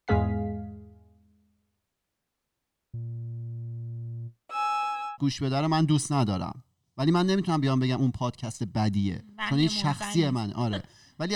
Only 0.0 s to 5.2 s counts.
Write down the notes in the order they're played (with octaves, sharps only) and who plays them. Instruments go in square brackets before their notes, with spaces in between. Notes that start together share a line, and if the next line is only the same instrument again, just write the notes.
[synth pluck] E2 G#2 G#3 G#4 F5 B6
[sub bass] A#2
[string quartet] G#5 E6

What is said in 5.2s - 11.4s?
گوش بده من دوست ندارم. ولی من نمی‌تونم بیام بگم اون پادکست بدیه. چون این شخصی. من. آره. ولی